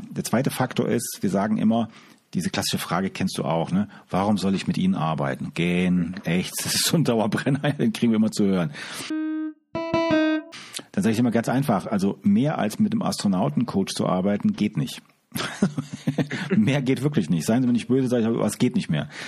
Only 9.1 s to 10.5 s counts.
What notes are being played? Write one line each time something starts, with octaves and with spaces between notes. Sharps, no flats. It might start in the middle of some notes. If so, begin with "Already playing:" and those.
Already playing: D#4
E4
E4
D#4